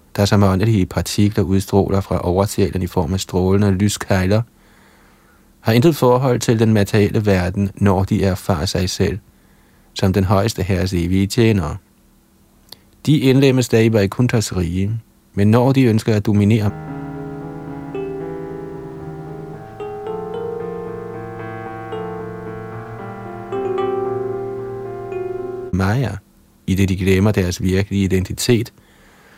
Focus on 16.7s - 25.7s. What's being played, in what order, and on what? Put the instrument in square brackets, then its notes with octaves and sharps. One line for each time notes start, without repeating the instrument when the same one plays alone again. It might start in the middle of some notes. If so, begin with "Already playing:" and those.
Already playing: [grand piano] D#2 G#3
C#3
G#3
E3
C#3
[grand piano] C#3 [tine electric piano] G4
[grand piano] E3
G#3
C#3
D#2
G#3
A2
[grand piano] A2 [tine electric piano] G#4
[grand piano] F3 [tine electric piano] A4
[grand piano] A2 [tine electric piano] A#4
[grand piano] F3
A2
A2
A2
A2
[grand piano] F3 [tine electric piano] A4
[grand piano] A2
A2
A#2
G3
F4
[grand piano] C4 [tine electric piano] G4
[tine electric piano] F#4
[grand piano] C4 [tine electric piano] G4
[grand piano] A#2
F4
A#2
F4
[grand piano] F4 [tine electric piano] F#4
[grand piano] C4